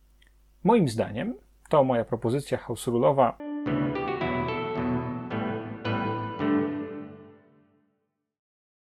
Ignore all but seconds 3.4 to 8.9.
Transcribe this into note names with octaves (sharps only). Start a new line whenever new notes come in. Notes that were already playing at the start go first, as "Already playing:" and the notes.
Already playing: D4
D2 C#3 E3 B3
G4
F#4
E2 B2 F#3 E4
A4
E2 B2 F#3
A1 A2 E3 G3 B3
A1 A2 E3 G3 B3 B4
G2 D3 A3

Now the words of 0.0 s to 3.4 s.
Moim zdaniem to moja propozycja house rule'owa.